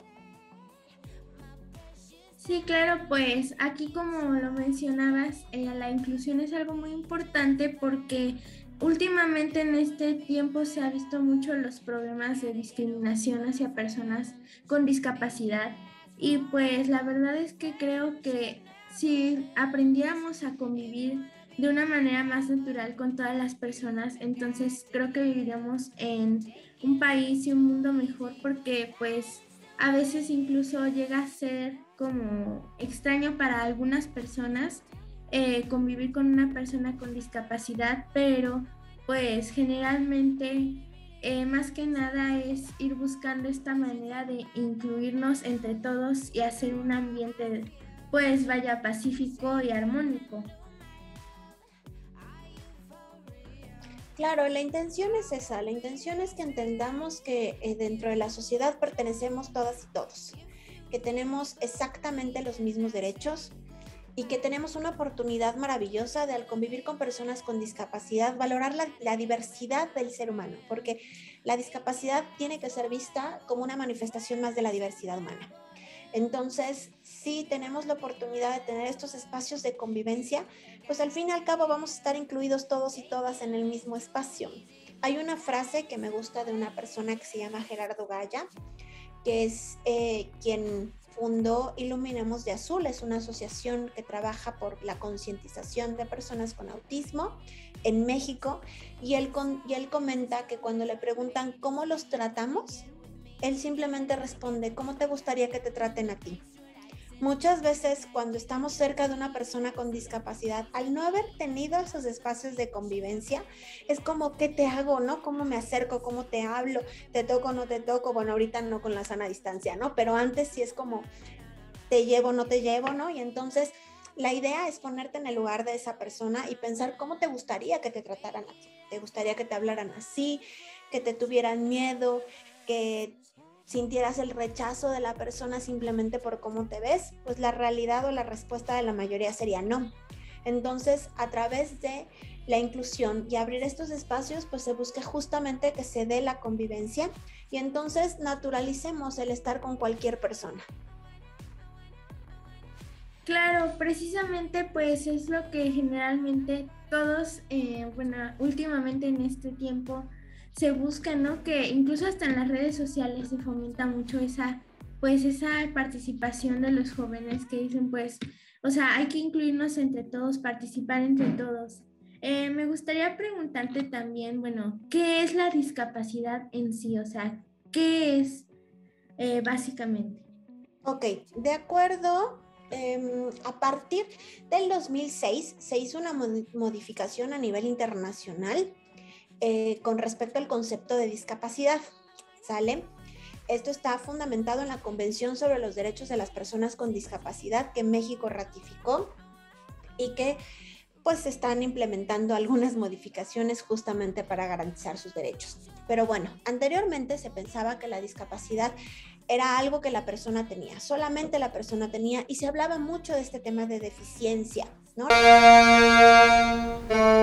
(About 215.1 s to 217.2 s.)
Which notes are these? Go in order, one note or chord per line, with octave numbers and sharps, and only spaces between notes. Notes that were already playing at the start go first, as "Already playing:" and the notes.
Already playing: A#3
A3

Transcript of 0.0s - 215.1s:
Sí, claro, pues aquí como lo mencionabas, eh, la inclusión es algo muy importante porque últimamente en este tiempo se ha visto mucho los problemas de discriminación hacia personas con discapacidad y pues la verdad es que creo que si aprendiéramos a convivir de una manera más natural con todas las personas, entonces creo que viviríamos en un país y un mundo mejor porque pues a veces incluso llega a ser como extraño para algunas personas eh, convivir con una persona con discapacidad, pero pues generalmente eh, más que nada es ir buscando esta manera de incluirnos entre todos y hacer un ambiente pues vaya pacífico y armónico. Claro, la intención es esa, la intención es que entendamos que eh, dentro de la sociedad pertenecemos todas y todos, que tenemos exactamente los mismos derechos y que tenemos una oportunidad maravillosa de al convivir con personas con discapacidad, valorar la, diversidad del ser humano, porque la discapacidad tiene que ser vista como una manifestación más de la diversidad humana. Entonces, si tenemos la oportunidad de tener estos espacios de convivencia, pues al fin y al cabo vamos a estar incluidos todos y todas en el mismo espacio. Hay una frase que me gusta de una persona que se llama Gerardo Gaya, que es eh, quien fundó Iluminemos de Azul, es una asociación que trabaja por la concientización de personas con autismo en México, y él, y él comenta que cuando le preguntan cómo los tratamos, él simplemente responde, ¿cómo te gustaría que te traten a ti? Muchas veces cuando estamos cerca de una persona con discapacidad, al no haber tenido esos espacios de convivencia, es como, ¿qué te hago? ¿No? ¿Cómo me acerco? ¿Cómo te hablo? ¿Te toco? ¿No te toco? Bueno, ahorita no con la sana distancia, ¿no? Pero antes sí es como, ¿te llevo? ¿No te llevo? ¿No? Y entonces la idea es ponerte en el lugar de esa persona y pensar cómo te gustaría que te trataran a ti. ¿Te gustaría que te hablaran así? ¿Que te tuvieran miedo? ¿Que sintieras el rechazo de la persona simplemente por cómo te ves, pues la realidad o la respuesta de la mayoría sería no. Entonces, a través de la inclusión y abrir estos espacios, pues se busca justamente que se dé la convivencia y entonces naturalicemos el estar con cualquier persona. Claro, precisamente pues es lo que generalmente todos, eh, bueno, últimamente en este tiempo se busca, ¿no? Que incluso hasta en las redes sociales se fomenta mucho esa, pues esa participación de los jóvenes que dicen, pues, o sea, hay que incluirnos entre todos, participar entre todos. Eh, me gustaría preguntarte también, bueno, ¿qué es la discapacidad en sí? O sea, ¿qué es eh, básicamente? Ok, de acuerdo em, a partir del 2006 se hizo una modificación a nivel internacional eh, con respecto al concepto de discapacidad. ¿Sale? Esto está fundamentado en la Convención sobre los Derechos de las Personas con Discapacidad que México ratificó y que pues están implementando algunas modificaciones justamente para garantizar sus derechos. Pero bueno, anteriormente se pensaba que la discapacidad era algo que la persona tenía, solamente la persona tenía y se hablaba mucho de este tema de deficiencia, ¿no?